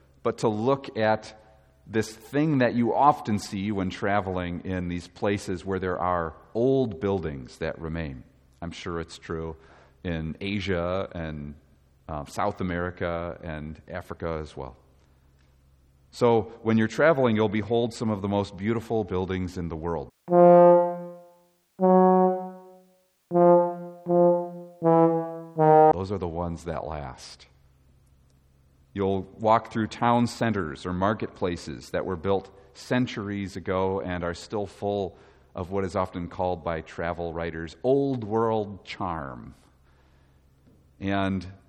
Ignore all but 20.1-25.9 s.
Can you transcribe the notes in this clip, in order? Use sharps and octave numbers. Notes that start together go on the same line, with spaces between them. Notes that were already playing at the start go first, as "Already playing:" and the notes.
F3
F#3
F3
F3
E3
D#3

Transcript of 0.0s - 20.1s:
but to look at this thing that you often see when traveling in these places where there are old buildings that remain. I'm sure it's true in Asia and uh, South America and Africa as well. So, when you're traveling, you'll behold some of the most beautiful buildings in the world.